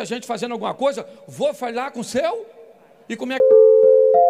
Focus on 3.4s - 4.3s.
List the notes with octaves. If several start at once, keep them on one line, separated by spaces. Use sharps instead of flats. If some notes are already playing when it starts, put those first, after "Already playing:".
Already playing: A4 C5
A4
C5
F5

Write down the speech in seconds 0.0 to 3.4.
gente fazendo alguma coisa, vou falar com o seu? E como é